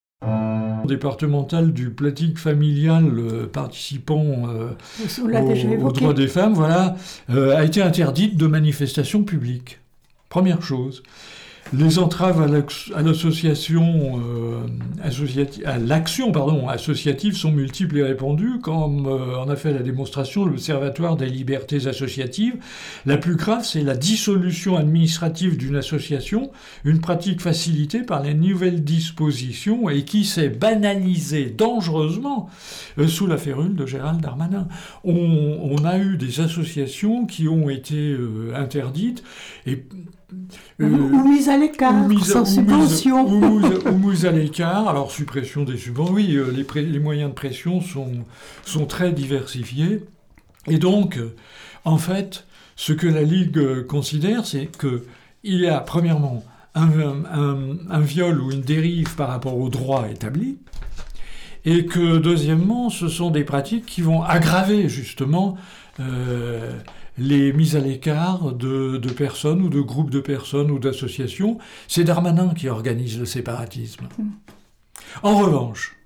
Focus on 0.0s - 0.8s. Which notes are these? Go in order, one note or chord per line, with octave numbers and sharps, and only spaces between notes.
A2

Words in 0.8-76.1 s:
départementale du platique familial euh, participant aux, droits des femmes, voilà, a été interdite de manifestation publique. Première chose. Les entraves à l'association, euh, à l'action pardon, associative sont multiples et répandues, comme euh, en a fait la démonstration l'Observatoire des libertés associatives. La plus grave, c'est la dissolution administrative d'une association, une pratique facilitée par les nouvelles dispositions et qui s'est banalisée dangereusement euh, sous la férule de Gérald Darmanin. On, on, a eu des associations qui ont été interdites et ou mise à l'écart, sans subvention. Ou, mise à l'écart, alors suppression des subventions, oui, euh, les, les, moyens de pression sont, sont très diversifiés. Et donc, euh, en fait, ce que la Ligue euh, considère, c'est que il y a, premièrement, un, un, viol ou une dérive par rapport au droit établi, et que, deuxièmement, ce sont des pratiques qui vont aggraver, justement, euh, les mises à l'écart de, personnes ou de groupes de personnes ou d'associations. C'est Darmanin qui organise le séparatisme. Hmm. En revanche,